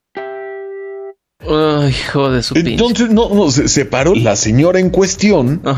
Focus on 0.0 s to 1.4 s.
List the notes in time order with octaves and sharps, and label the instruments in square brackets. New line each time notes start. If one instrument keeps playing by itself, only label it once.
[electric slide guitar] G4 E5